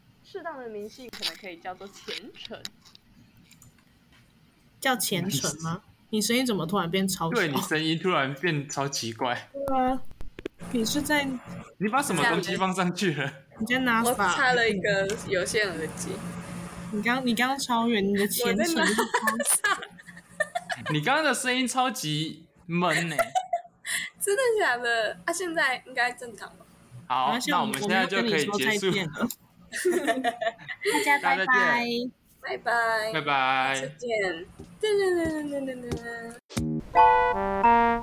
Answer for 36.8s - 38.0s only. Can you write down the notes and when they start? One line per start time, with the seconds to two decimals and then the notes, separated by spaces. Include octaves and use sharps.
36.95 B4 F5 A5 C#6
37.34 G3
37.64 A#3 A#5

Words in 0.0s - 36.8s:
适当的迷信可能可以叫做虔诚。叫虔诚吗？你声音怎么突然变超小？对你声音突然变超奇怪，对啊，你是在你把什么东西放上去了？你在拿我法？插了一个有线耳机，你刚你刚刚超远，你的我虔诚在拿是超你刚刚的声音超级闷呢、真的假的？啊，现在应该正常了？好那我们现在就可以结束了。大家拜拜。拜拜，拜拜再。见。噔噔噔噔噔噔噔。